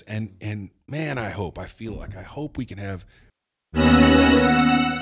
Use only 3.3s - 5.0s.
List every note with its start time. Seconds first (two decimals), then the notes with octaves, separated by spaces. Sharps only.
3.72 D#2 B3 C#4 E6 F#6 A#6
4.43 F#5 E6